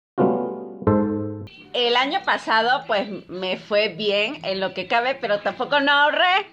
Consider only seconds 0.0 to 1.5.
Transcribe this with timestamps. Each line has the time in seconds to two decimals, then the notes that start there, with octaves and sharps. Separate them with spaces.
0.18 G3 A3 B3 C#4 F4 F#4
0.87 G#2 A4 C5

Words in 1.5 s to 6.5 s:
el año pasado pues me fue bien en lo que cabe, pero tampoco no ahorré.